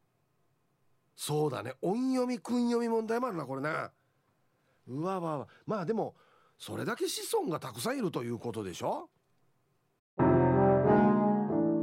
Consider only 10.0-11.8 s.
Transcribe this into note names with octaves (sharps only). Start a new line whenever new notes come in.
F2 C3 D#3 F#3
G3
D3 F#3 G#3 A#3 D#4
G#3
E3 A3 D4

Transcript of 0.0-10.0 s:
そうだね。音読み訓読み問題もあるなこれね。うわわわ。まあでもそれだけ子孫がたくさんいるということでしょ？